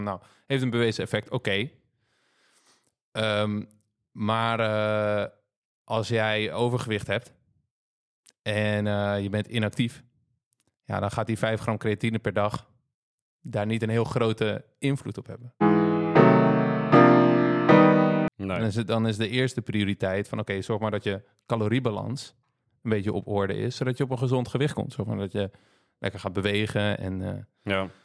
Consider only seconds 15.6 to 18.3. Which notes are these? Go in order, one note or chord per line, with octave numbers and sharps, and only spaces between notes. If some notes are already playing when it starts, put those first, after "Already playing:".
Already playing: G#2 E3 G#3
C3 D#3 F#3 A3
C3 F3 A#3 D4
D#3 G3 B3 D#4